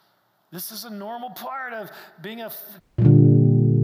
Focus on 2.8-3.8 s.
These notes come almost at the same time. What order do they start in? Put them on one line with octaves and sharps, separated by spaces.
A#2 G3 D3